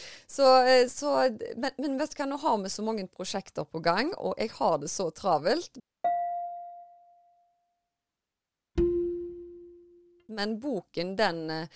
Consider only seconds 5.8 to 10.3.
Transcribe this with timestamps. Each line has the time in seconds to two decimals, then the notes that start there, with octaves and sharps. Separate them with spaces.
6.04 F5
8.78 F4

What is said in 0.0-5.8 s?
Så, så, men, men, vet du hva, nå har vi så mange prosjekter på gang, og jeg har det så travelt.